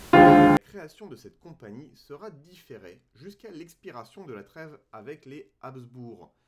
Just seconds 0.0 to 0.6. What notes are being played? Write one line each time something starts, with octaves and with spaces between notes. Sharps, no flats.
D#2 D3 F3 G#3 F4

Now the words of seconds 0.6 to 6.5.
création de cette compagnie sera différée jusqu'à l'expiration de la trêve avec les Habsbourg,